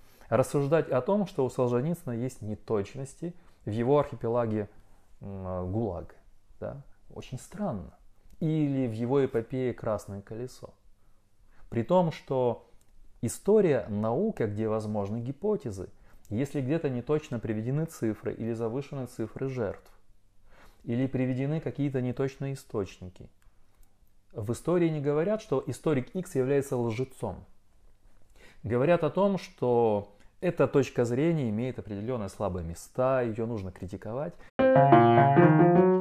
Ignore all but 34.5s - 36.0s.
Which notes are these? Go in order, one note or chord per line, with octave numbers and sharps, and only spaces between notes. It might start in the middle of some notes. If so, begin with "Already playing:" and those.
C4
C#3
A#2
C#3
F3
D#3
F3
F#3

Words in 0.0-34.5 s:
рассуждать о том, что у Солженицына есть неточности в его архипелаге ГУЛАГ. Да? Очень странно. Или в его эпопее «Красное колесо». При том, что история наука, где возможны гипотезы, если где-то не точно приведены цифры или завышены цифры жертв, или приведены какие-то неточные источники. В истории не говорят, что историк X является лжецом. Говорят о том, что эта точка зрения имеет определенные слабые места, ее нужно критиковать.